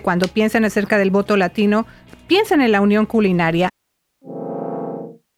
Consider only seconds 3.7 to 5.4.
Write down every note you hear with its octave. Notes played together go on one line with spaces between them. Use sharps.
C#3 E3 F#3 A3 A#3 C4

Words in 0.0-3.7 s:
cuando piensan acerca del voto latino Piensen en la Unión Culinaria,